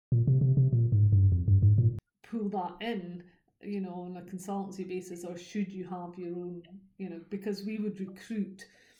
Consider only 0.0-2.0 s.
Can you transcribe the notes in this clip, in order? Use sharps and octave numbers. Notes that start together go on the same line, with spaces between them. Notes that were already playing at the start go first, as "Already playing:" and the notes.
A#2
C3
C3
C3
A#2
G#2
G2
F2
G2
G#2
A#2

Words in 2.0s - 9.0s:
pull that in, you know, on a consultancy basis, or should you have your own, you know, because we would recruit